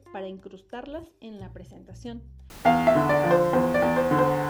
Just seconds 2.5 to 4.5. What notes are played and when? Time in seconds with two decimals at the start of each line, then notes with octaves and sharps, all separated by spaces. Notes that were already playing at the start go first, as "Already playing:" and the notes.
2.65 E2 F5
2.87 E5
2.95 D3
3.09 D5
3.24 F3
3.31 C5
3.53 E2 C5
3.74 D5
3.82 E2
3.96 C5
4.11 D3
4.19 C5